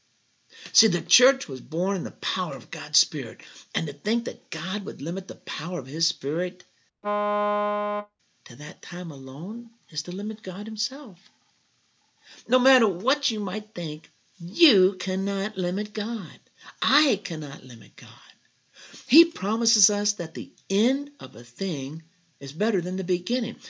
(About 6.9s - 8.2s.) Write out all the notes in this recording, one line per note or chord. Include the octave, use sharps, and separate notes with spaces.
G#3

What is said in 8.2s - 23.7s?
to that time alone is to limit God Himself. No matter what you might think, you cannot limit God. I cannot limit God. He promises us that the end of a thing is better than the beginning.